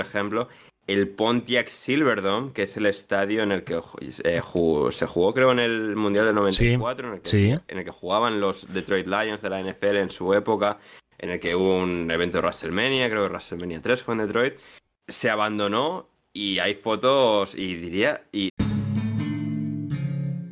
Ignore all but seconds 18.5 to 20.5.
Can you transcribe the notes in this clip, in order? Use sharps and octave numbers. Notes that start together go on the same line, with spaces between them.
G#2 C#3 G#3
G#2 A3
A2 D#3 A3 D4
C#3 F3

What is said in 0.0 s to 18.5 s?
ejemplo, el Pontiac Silverdome, que es el estadio en el que eh, se jugó, creo, en el Mundial del 94, en, el que, en el que jugaban los Detroit Lions de la NFL en su época en el que hubo un evento de WrestleMania, creo que WrestleMania 3 fue en Detroit, se abandonó y hay fotos y diría, y